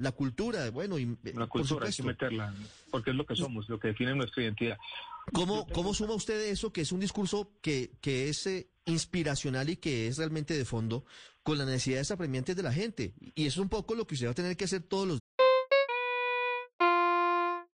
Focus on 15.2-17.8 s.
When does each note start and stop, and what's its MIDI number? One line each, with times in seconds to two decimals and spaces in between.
15.39 15.59 72
15.72 15.82 73
15.89 16.60 71
16.81 17.58 65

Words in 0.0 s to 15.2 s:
La cultura, bueno, y, eh, la cultura hay que meterla, porque es lo que somos, lo que define nuestra identidad. ¿Cómo, cómo suma usted eso, que es un discurso que, que es eh, inspiracional y que es realmente de fondo, con las necesidades apremiantes de la gente? Y eso es un poco lo que usted va a tener que hacer todos los